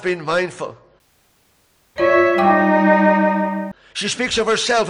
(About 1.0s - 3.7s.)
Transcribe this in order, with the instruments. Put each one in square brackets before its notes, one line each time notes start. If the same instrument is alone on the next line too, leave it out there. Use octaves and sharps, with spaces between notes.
[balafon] F4 D5 [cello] C#5 E5
[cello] G3 D#4 [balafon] G5 D6